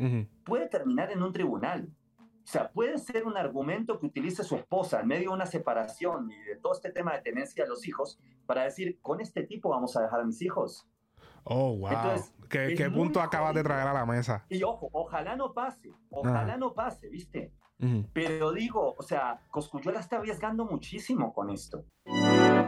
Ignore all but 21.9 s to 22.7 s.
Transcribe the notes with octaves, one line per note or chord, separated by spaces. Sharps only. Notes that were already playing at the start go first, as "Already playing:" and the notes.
A2 F#3 B3 D4 B5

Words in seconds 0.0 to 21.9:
puede terminar en un tribunal. O sea, puede ser un argumento que utilice su esposa en medio de una separación y de todo este tema de tenencia de los hijos para decir, con este tipo vamos a dejar a mis hijos. Oh, wow. ¿Qué, punto acabas de traer a la mesa? Y ojo, ojalá no pase, ojalá no pase, ¿viste? Pero digo, o sea, Coscuyuela está arriesgando muchísimo con esto.